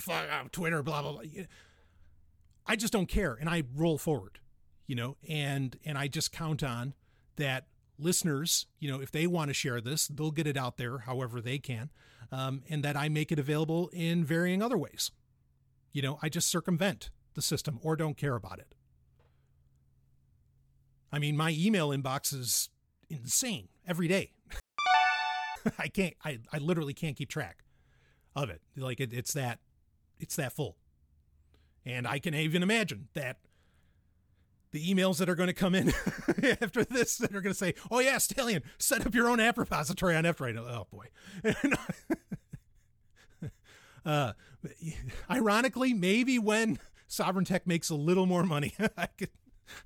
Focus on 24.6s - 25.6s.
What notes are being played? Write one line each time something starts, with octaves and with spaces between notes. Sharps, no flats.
D6
F#5
A5